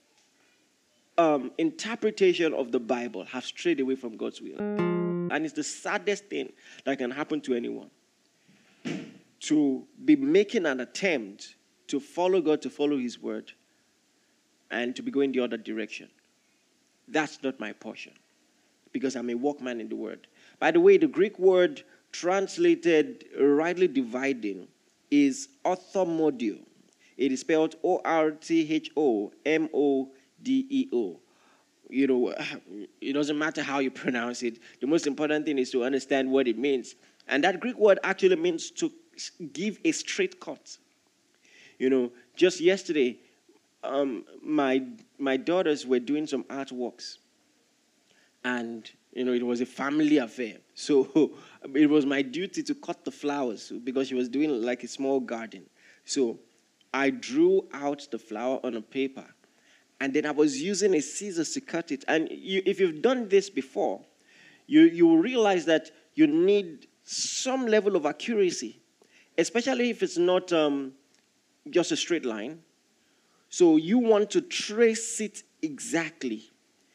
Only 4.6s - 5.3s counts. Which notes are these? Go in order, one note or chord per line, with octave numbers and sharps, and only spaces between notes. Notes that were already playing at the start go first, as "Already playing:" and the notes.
Already playing: G#3
F3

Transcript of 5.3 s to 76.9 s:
And it's the saddest thing that can happen to anyone. To be making an attempt to follow God, to follow His word, and to be going the other direction. That's not my portion because I'm a workman in the word. By the way, the Greek word translated rightly dividing is orthomodeo. It is spelled O R T H O M O D E O. You know, it doesn't matter how you pronounce it. The most important thing is to understand what it means. And that Greek word actually means to give a straight cut. You know, just yesterday, um, my my daughters were doing some artworks, and you know, it was a family affair. So it was my duty to cut the flowers because she was doing like a small garden. So I drew out the flower on a paper and then I was using a scissors to cut it. And you, if you've done this before, you, you will realize that you need some level of accuracy, especially if it's not um, just a straight line. So you want to trace it exactly.